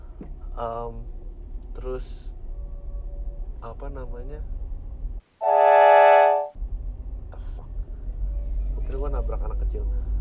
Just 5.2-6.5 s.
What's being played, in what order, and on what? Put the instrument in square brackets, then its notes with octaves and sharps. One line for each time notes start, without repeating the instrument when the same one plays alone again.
[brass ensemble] G#4 D5 E5 F#5 G#5 A5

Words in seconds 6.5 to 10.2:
The fuck. Gue kira gue nabrak anak kecil.